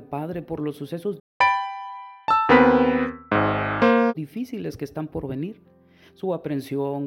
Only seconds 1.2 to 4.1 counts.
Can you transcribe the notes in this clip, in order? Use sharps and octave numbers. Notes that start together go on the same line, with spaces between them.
G5 B5 A6 D7
A5 E6
D#2 B3 C4 A#4 B4 B6
G#1 G#2
A#3 C5